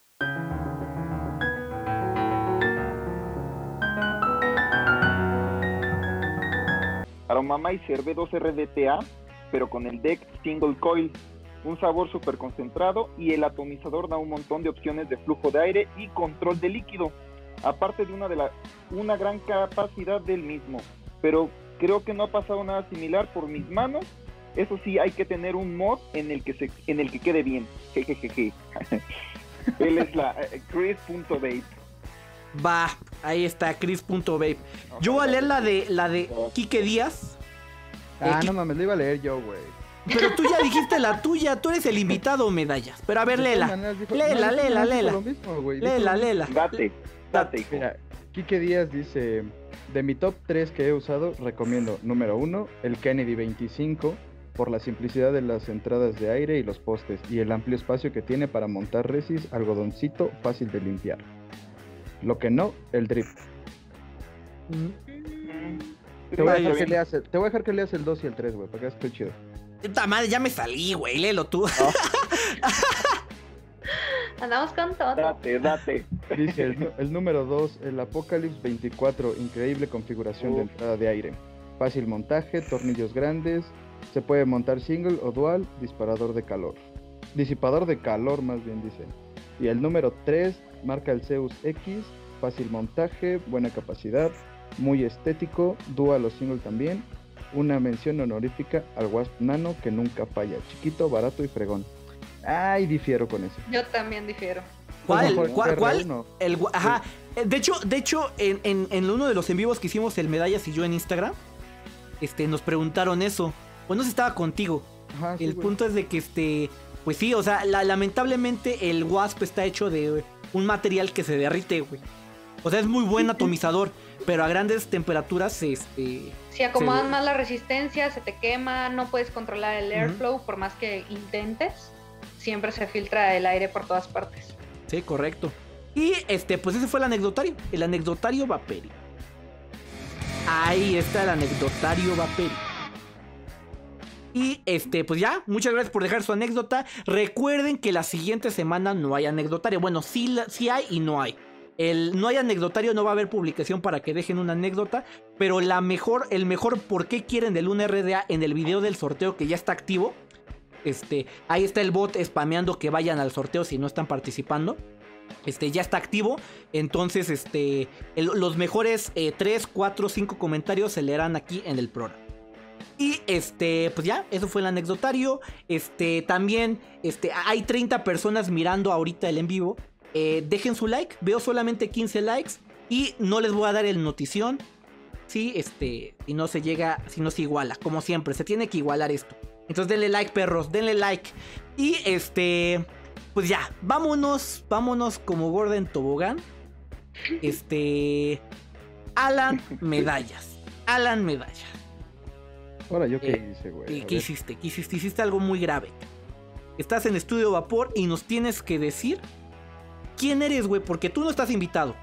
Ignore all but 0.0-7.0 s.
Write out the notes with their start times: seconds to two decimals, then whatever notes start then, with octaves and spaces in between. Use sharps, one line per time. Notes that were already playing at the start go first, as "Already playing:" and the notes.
0.21 C#3 G6
0.36 E3
0.51 D#2
0.66 C#3
0.81 C#3
0.96 E3
1.11 D#2
1.26 C#3
1.41 B3 G#6
1.56 B3
1.71 A2
1.86 A2
2.01 F#3
2.16 A2
2.31 A2
2.46 F#3
2.61 A#3 A6
2.77 C#2
2.91 C#2
3.07 F3
3.22 C#2
3.37 C#3
3.51 C#2
3.66 C#2
3.81 G#3 G6
3.97 G#3 F#6
4.12 G#3
4.22 B3 E6
4.42 B3 A#6
4.57 B3 A6
4.72 B2 G6
4.87 B2 F6
5.02 F#2 F#6
5.18 F#3
5.32 B3
5.47 F#3
5.62 F#3 A#6
5.77 F#3
5.83 A6
5.92 F#2
6.03 F#3 G#6
6.22 D#3 A6
6.37 F#2 A#6
6.52 B3 A6
6.67 F#2 G#6
6.82 A6